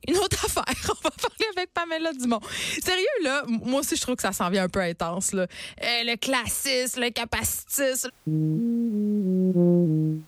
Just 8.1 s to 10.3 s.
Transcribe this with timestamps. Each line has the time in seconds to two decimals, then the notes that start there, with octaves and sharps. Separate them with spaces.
8.27 D#3
8.59 A#3
8.90 G#3
9.22 F#3
9.54 F3
9.86 D#3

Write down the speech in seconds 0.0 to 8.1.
une autre affaire. On va parler avec Pamela Dumont. Sérieux, là, moi aussi, je trouve que ça s'en vient un peu intense, là. Euh, le classisme, le capacitisme,